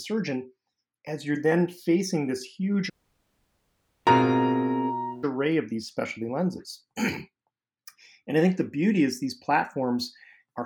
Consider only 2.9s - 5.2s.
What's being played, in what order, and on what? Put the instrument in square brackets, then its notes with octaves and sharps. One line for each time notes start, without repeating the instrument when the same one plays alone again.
[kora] B2 F4 [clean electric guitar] C4 G#4 A#4 [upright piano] A#5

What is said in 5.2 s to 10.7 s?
array of these specialty lenses. and I think the beauty is these platforms are